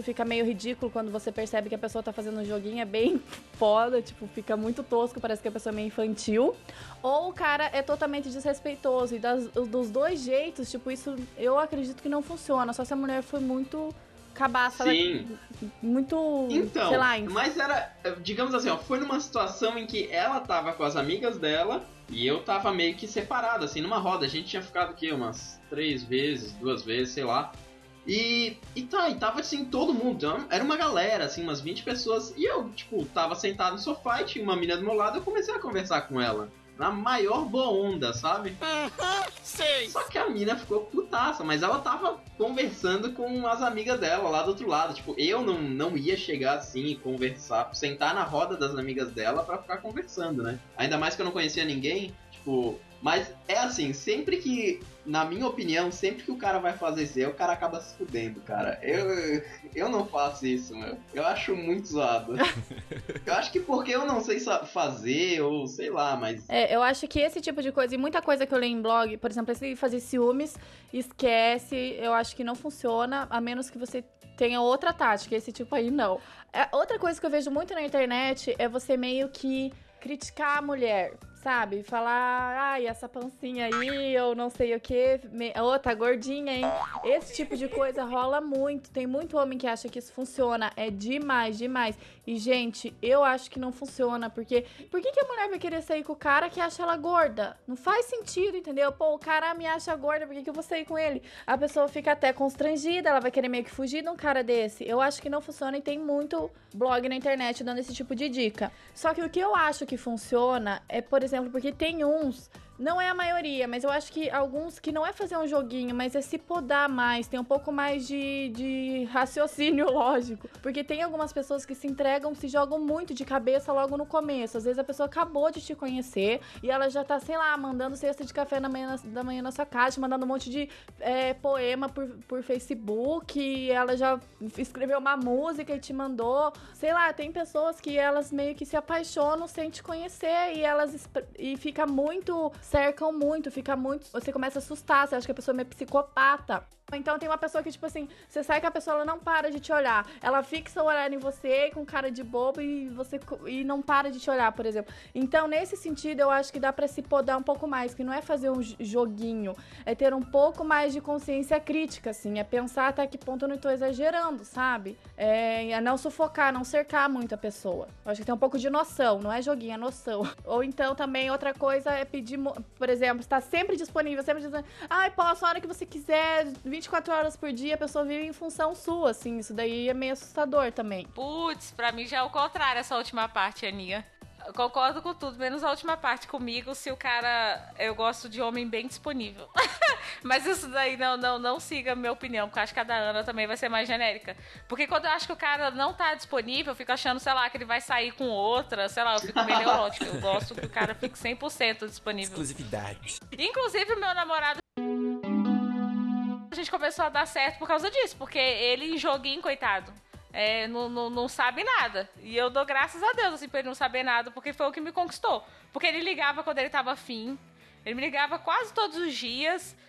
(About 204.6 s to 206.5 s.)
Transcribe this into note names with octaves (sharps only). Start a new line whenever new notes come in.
B3 G#4
G3 G#3 C4 D4
B3
G#3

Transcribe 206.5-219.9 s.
a gente começou a dar certo por causa disso, porque ele em joguinho, coitado. É, não, não, não sabe nada. E eu dou graças a Deus, assim, pra ele não saber nada, porque foi o que me conquistou. Porque ele ligava quando ele tava afim. Ele me ligava quase todos os dias.